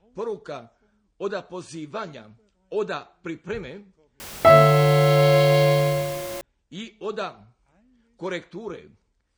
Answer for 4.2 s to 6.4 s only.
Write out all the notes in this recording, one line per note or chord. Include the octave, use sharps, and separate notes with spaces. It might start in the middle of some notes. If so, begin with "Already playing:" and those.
D3 F4 C#5 E5